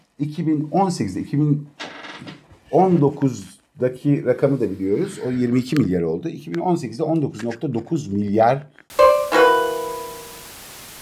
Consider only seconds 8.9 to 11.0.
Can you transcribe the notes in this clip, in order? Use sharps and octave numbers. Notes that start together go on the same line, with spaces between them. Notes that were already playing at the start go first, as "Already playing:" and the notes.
C5 D5
E3 A#3 F#4 B4